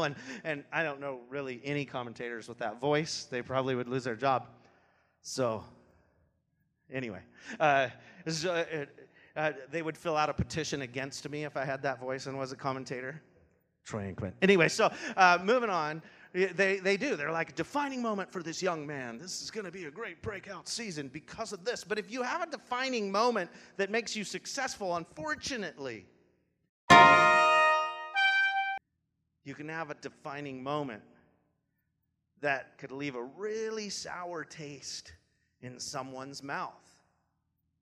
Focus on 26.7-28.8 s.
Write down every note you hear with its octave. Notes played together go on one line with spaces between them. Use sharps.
F4 A#4 D#5 A#5
G5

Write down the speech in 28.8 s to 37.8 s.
you can have a defining moment that could leave a really sour taste in someone's mouth.